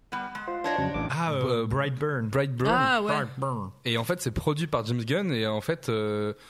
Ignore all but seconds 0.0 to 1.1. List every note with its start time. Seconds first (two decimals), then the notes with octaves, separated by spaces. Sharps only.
0.12 G3 B3
0.35 G#3
0.48 F4 C5
0.64 D4 C#5 D#5
0.78 F2 C#3 F#3
0.94 A1 D6